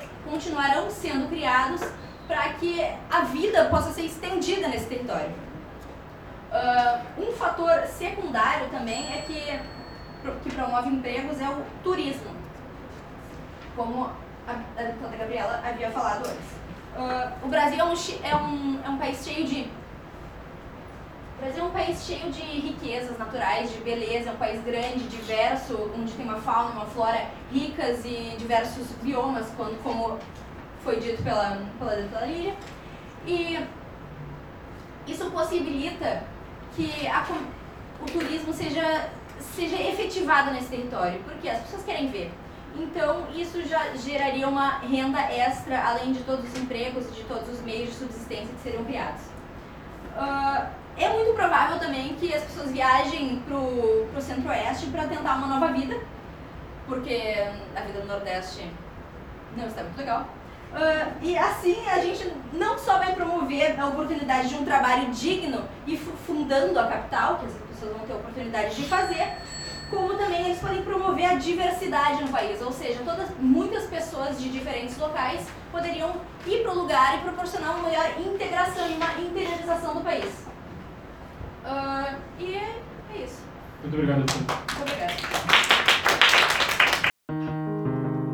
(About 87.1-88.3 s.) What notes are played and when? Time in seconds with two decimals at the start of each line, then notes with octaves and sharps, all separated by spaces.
87.29 D#3
87.47 D#3
87.67 G#3
87.85 C3
88.04 D#3